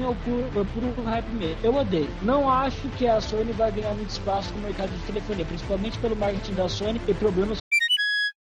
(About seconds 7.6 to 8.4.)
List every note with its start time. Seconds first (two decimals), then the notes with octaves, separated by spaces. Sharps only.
7.72 D7
7.81 A#6
7.89 F#7
7.98 G#6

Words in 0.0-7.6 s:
ou por, por puro hype mesmo. Eu odeio. Não acho que a Sony vai ganhar muito espaço no mercado de telefonia, principalmente pelo marketing da Sony e problemas